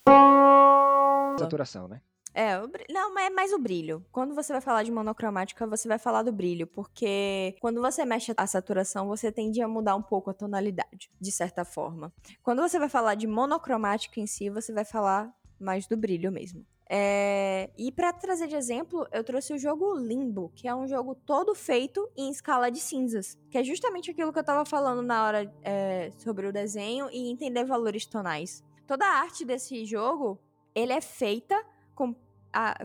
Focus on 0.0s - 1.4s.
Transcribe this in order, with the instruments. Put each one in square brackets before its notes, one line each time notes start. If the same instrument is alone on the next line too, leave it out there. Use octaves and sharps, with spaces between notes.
[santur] C#4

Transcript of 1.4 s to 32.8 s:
saturação, né? É, não, mas é mais o brilho. Quando você vai falar de monocromática, você vai falar do brilho, porque quando você mexe a saturação, você tende a mudar um pouco a tonalidade, de certa forma. Quando você vai falar de monocromática em si, você vai falar mais do brilho mesmo. É, E pra trazer de exemplo, eu trouxe o jogo Limbo, que é um jogo todo feito em escala de cinzas, que é justamente aquilo que eu tava falando na hora é, sobre o desenho e entender valores tonais. Toda a arte desse jogo, ele é feita com, a-